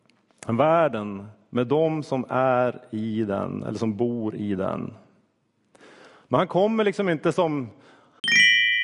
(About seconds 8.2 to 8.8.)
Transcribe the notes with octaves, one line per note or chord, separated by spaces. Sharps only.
A#6 B6 D7 F#7 G7